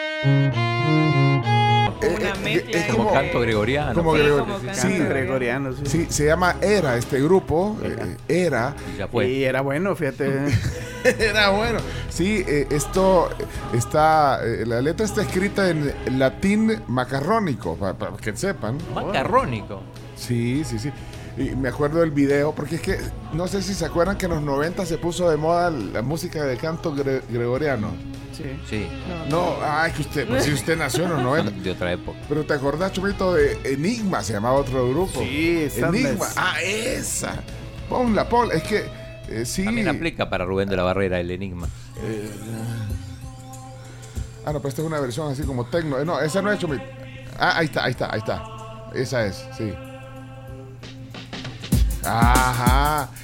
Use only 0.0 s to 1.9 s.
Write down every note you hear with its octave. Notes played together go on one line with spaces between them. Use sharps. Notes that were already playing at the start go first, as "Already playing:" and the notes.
Already playing: D#4
C#3
A#2 F4
D#3
C#3
A#2 G#4